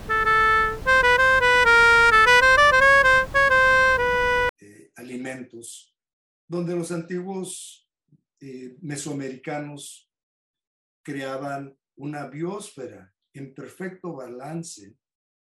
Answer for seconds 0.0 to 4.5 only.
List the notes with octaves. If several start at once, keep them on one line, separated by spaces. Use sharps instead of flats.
A4
A4
C5
B4
C5
B4
A#4
A4
B4
C5
D5
C5
C#5
C5
C#5
C5
B4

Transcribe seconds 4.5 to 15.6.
alimentos, donde los antiguos eh, mesoamericanos creaban una biosfera en perfecto balance,